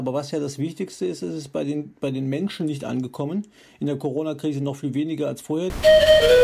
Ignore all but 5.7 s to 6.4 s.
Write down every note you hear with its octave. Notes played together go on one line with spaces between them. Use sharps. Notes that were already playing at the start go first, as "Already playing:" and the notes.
D#5
D5
D#5
A#4
B4